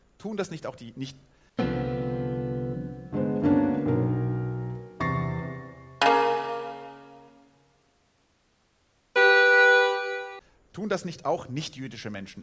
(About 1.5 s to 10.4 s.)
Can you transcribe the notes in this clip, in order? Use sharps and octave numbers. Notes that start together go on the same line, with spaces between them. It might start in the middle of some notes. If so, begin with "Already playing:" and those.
C2 D3 F3 A3 B3 C4
D3 G#3 B3 C5
D2 D3 A#3 B3 C#4 D4
B1 A#4
E2 C3 C#6 A6 A#6 C7
C#3 A#3
G4 B4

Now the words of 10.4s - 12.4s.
Tun das nicht auch nicht-jüdische Menschen?